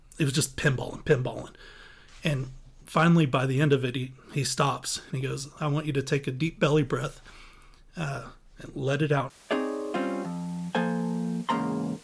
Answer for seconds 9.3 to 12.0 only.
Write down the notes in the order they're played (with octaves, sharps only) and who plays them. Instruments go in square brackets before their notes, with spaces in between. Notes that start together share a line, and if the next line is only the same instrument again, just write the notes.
[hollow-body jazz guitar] C4 D#4 G#4 C#5 D5
G3 C4 C#4 F4
F2
F3 A#3 A4 C5 G#5
E2 G#2 C#3 A#3 A#5 C6